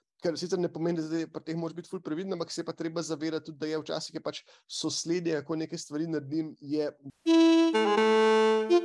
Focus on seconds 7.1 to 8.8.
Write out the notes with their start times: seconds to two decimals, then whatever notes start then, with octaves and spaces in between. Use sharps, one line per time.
7.26 E4
7.74 A3
7.85 G#3
7.97 A3
8.69 F4